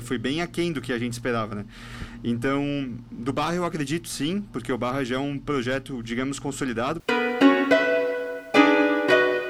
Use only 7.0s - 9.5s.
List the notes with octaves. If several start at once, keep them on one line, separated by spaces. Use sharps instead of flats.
B3 A#4 B4
C#4 F#4 C#5
B4 E5
D4 D#4 G#4 B4 D5 G#5
F#4 B4 D#5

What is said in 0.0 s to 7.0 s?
Foi bem aquém do que a gente esperava, né? Então, do Barra eu acredito sim, porque o Barra já é um projeto, digamos, consolidado,